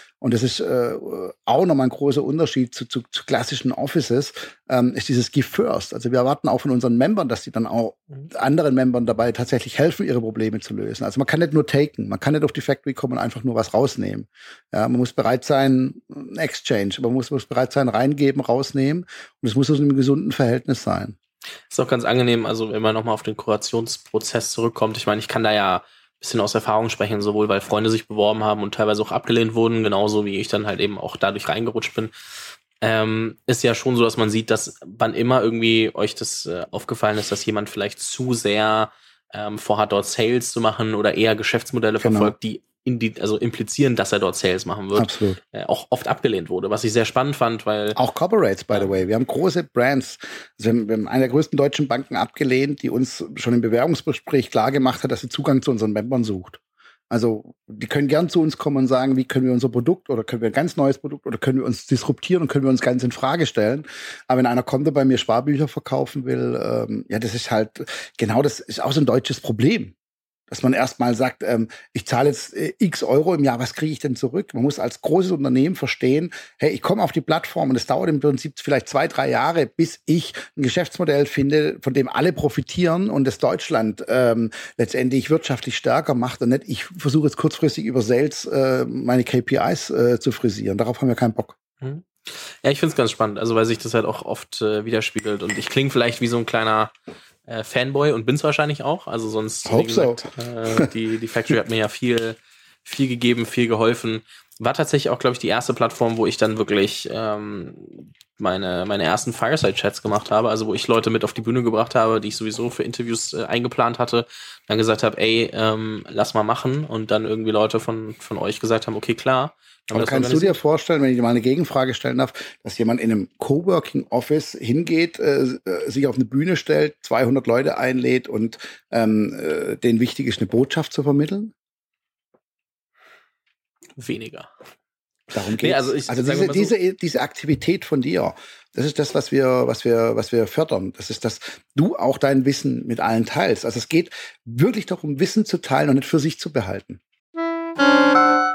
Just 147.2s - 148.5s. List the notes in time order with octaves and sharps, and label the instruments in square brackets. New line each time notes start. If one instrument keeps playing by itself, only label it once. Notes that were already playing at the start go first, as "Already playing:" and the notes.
[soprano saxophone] E4
[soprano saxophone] C#4 [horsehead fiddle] D4 C5
[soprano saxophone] F#5 [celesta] E6